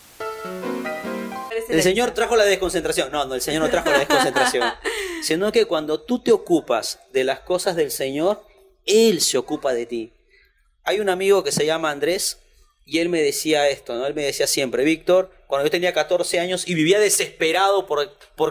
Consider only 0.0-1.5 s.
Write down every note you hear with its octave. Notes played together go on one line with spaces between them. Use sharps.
A4 E5 E6 F6
F#3
A#3 C4 D4 F#4 B4 C5
D#5 G5 F6 B6 D#7
G3 A#3 E4 C5
G5 C6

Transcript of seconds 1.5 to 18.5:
el Señor trajo la desconcentración. No, no, el Señor no trajo la desconcentración. sino que cuando tú te ocupas de las cosas del Señor, Él se ocupa de ti. Hay un amigo que se llama Andrés y él me decía esto, ¿no? Él me decía siempre, Víctor, cuando yo tenía 14 años y vivía desesperado por, por